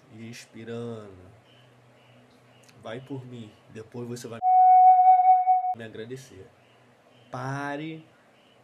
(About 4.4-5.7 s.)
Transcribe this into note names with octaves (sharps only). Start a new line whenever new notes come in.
F#5